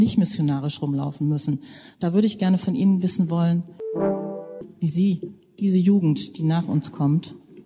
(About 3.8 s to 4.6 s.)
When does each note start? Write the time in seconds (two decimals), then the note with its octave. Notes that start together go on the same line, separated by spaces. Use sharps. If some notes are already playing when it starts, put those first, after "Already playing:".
Already playing: A4
3.95 E3 G3 D4
4.33 B4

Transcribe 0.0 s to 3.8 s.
nicht missionarisch rumlaufen müssen. Da würde ich gerne von Ihnen wissen wollen,